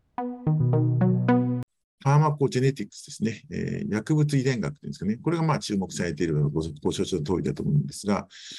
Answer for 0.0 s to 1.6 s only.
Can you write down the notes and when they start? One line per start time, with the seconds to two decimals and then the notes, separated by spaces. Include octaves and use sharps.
0.18 B3
0.47 D#3
0.60 B2
0.73 D#3
1.01 F#3
1.28 B3